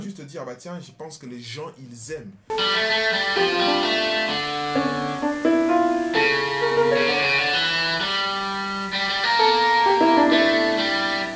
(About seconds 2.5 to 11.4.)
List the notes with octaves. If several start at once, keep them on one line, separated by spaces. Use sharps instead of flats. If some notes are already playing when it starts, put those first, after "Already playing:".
Already playing: A4
G3
A3
A3
G3
F3 G4
F4
G3
D4
A3
D3
C#4
D4
E4
F4
C#3 A4
A#4
A#4
C#5
C#3
D3 C#5
C#3
D3
E3
G3
G3
G3
A#3
A4
G4
E4
D4
A3 E4
G3